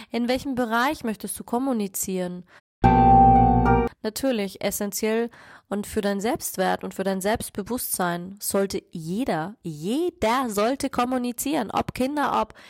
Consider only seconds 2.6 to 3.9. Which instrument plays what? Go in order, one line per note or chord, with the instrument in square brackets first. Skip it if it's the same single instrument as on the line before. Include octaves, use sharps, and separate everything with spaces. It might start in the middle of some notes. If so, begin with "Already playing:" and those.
[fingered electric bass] A#1 B2 [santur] G5 A5
[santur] F#5
G4 A#4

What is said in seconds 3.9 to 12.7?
Natürlich, essentiell und für dein Selbstwert und für dein Selbstbewusstsein sollte jeder, jeder sollte kommunizieren. Ob Kinder, ob